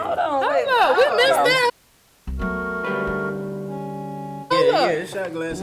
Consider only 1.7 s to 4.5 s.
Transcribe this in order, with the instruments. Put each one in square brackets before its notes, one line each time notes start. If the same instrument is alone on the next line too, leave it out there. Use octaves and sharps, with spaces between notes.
[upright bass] C2
[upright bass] F#3 B3 [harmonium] A3 F#4 A#4
[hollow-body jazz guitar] D2 G3 B4
[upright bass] D#4
[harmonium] C#4